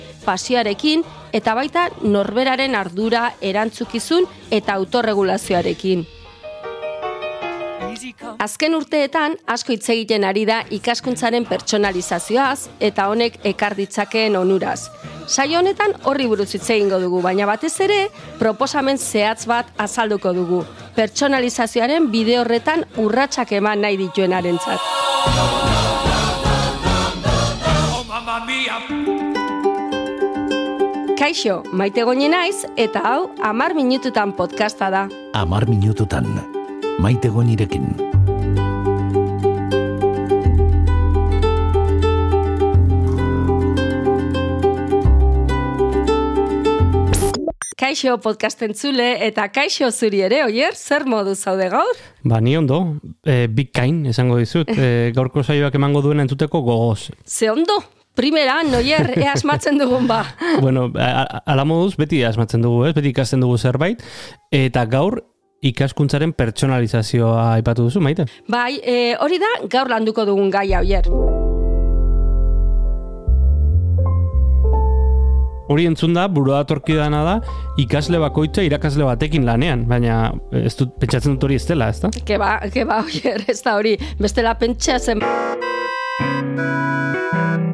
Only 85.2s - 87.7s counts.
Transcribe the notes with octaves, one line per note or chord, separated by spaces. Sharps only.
G#3 A#3 C#4 F4 A#4 B4
C5 B5
C#3 B3 C#4
E4 B4
F#4
E3 G3 C#5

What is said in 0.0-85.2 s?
pasioarekin eta baita norberaren ardura erantzukizun eta autorregulazioarekin. Azken urteetan asko hitz egiten ari da ikaskuntzaren pertsonalizazioaz eta honek ekar ditzakeen onuraz. Saio honetan horri buruz hitz egingo dugu, baina batez ere proposamen zehatz bat azalduko dugu. Pertsonalizazioaren bide horretan urratsak eman nahi dituenarentzat. Kaixo, maite goni naiz eta hau amar minututan podcasta da. Amar minututan, maite gonirekin. Kaixo podcasten zule eta kaixo zuri ere, oier, zer modu zaude gaur? Ba, ni ondo, e, big kain, esango dizut, e, gaurko saioak emango duen entzuteko gogoz. Ze ondo, primera, noier, e asmatzen dugun ba. bueno, ala moduz, beti asmatzen dugu, ez? beti ikasten dugu zerbait, eta gaur ikaskuntzaren pertsonalizazioa aipatu duzu, maite? Bai, e, hori da, gaur landuko dugun gaia, oier. Hori entzun da, burua datorki dana da, ikasle bakoitza irakasle batekin lanean, baina ez dut, pentsatzen dut hori ez dela, ez da? Ke ba, ke ba, oier, ez da hori, bestela pentsatzen